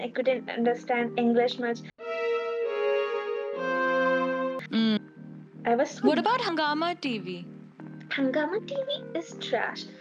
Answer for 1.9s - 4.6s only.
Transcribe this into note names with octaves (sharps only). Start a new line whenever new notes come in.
A#4 E5
G#4 A#4 C#5
F3 C4 C5